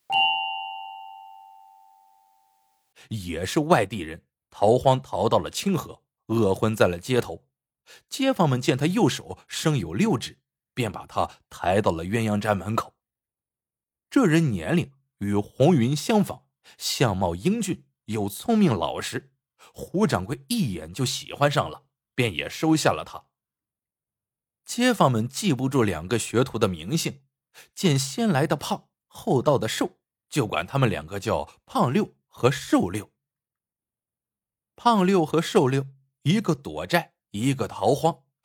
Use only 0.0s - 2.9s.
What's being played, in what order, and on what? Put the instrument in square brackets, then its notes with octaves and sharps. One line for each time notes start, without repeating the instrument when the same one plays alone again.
[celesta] G5 A5 F7 F#7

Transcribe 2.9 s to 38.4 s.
也是外地人，逃荒逃到了清河，饿昏在了街头。街坊们见他右手生有六指，便把他抬到了鸳鸯斋门口。这人年龄与红云相仿，相貌英俊，又聪明老实，胡掌柜一眼就喜欢上了，便也收下了他。街坊们记不住两个学徒的名姓。见先来的胖，后到的瘦，就管他们两个叫胖六和瘦六。胖六和瘦六，一个躲债，一个逃荒，